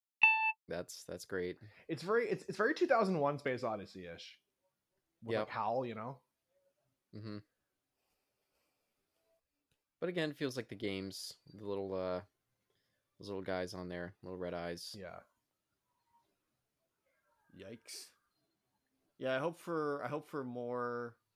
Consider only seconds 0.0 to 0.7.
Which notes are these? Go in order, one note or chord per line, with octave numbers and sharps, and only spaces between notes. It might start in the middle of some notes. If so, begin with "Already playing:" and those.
A5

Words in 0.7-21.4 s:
That's that's great. It's very it's it's very 2001 Space Odyssey ish. With Yep. like Hal, you know. Mm-hmm. But again, it feels like the games, the little uh those little guys on there, little red eyes. Yeah. Yikes. Yeah, I hope for I hope for more